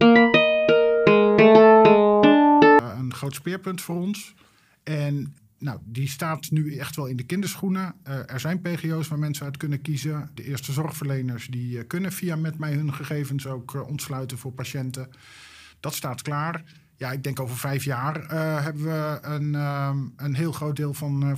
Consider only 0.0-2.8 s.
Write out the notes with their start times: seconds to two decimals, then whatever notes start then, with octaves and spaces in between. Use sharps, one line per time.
0.01 A#3
0.16 B5
0.34 D#5
0.69 A#4
1.07 G#3
1.38 A3
1.55 A4
1.85 G#3
2.23 D4
2.62 A4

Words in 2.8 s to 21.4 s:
een groot speerpunt voor ons. En nou, die staat nu echt wel in de kinderschoenen. Uh, er zijn PGO's waar mensen uit kunnen kiezen. De eerste zorgverleners die uh, kunnen via met mij hun gegevens ook uh, ontsluiten voor patiënten. Dat staat klaar. Ja, ik denk over vijf jaar hebben we een, ehm, een heel groot deel van,